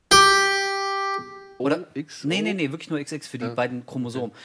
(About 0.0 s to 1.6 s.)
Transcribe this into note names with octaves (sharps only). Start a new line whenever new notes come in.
G4